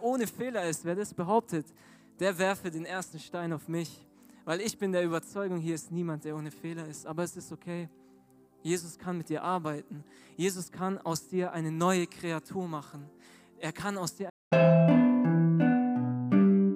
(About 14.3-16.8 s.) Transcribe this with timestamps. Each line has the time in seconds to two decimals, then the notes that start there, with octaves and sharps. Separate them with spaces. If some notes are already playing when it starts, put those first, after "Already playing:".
14.52 E3 C5 E5
14.88 B3 D4
15.24 E3
15.60 B3 D4
15.96 B2
16.32 G3 D4